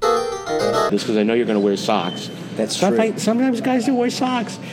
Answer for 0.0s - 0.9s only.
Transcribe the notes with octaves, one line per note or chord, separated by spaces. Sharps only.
A#3 F#4 G#4 A4 B4
G5
G4
D#3 F4
A#2 G#3 C5 F#5
D4 E4 F#4 A4 D#5 G#5